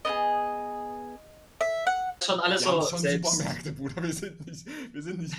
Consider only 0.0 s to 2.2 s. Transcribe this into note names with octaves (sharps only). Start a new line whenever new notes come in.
B3 E4 G#4 D#5
E5
F#5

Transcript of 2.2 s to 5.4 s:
schon alles wir so schon selbst. Supermärkte, Bruder. Wir sind nicht, wir sind nicht